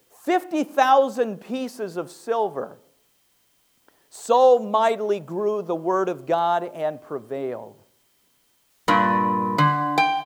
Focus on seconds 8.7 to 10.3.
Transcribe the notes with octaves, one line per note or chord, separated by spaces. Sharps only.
G2 A#2
D3
G5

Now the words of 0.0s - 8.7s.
50,000 pieces of silver. So mightily grew the word of God and prevailed.